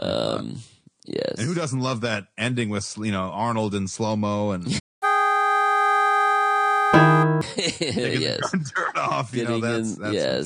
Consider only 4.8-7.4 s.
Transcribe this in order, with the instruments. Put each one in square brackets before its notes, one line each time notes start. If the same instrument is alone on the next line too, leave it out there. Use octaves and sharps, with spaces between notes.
[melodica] G#4 G5
[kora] D#3 E4